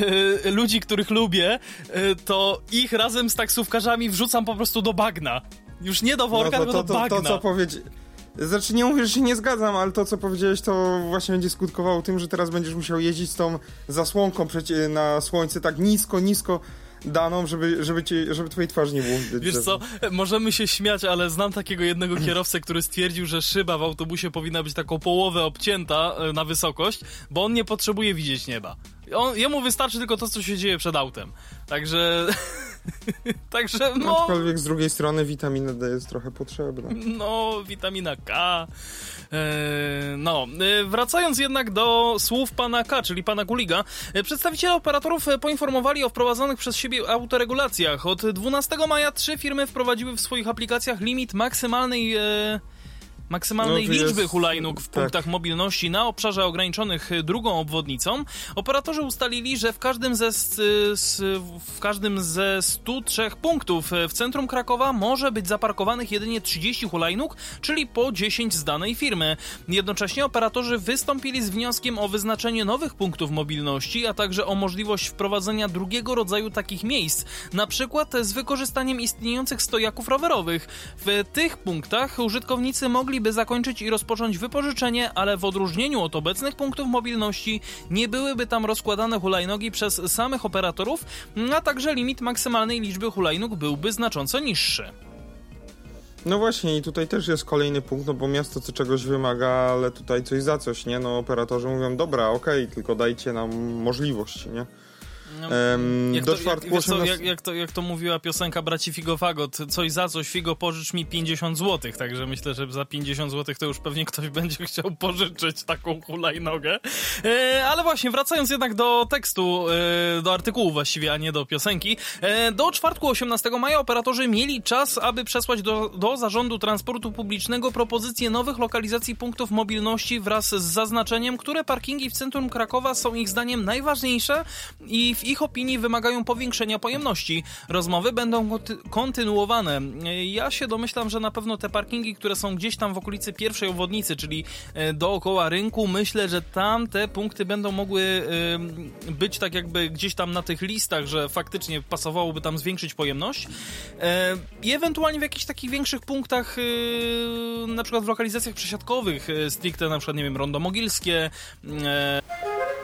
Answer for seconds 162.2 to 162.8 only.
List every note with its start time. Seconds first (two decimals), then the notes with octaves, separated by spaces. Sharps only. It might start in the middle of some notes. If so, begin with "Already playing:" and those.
162.29 F5
162.44 G#4
162.58 C5
162.66 C#5